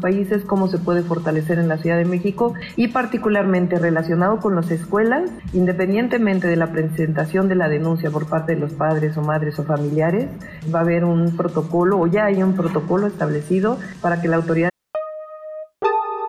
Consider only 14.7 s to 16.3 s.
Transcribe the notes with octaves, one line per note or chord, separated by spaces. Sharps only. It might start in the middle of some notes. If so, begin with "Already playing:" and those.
D#5
G4 G#4 A#4 A5 D#6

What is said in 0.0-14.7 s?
países, cómo se puede fortalecer en la Ciudad de México y particularmente relacionado con las escuelas, independientemente de la presentación de la denuncia por parte de los padres o madres o familiares, va a haber un protocolo o ya hay un protocolo establecido para que la autoridad